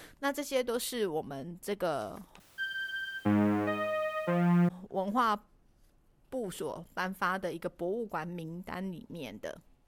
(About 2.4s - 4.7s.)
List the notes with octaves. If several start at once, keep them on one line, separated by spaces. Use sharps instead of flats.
G6
G#2
D#5
F3